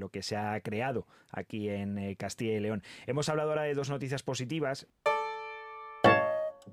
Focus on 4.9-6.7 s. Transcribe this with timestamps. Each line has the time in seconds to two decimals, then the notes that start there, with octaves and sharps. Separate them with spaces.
5.06 A4 D5
6.05 A1 C#5 D#5 F5 A5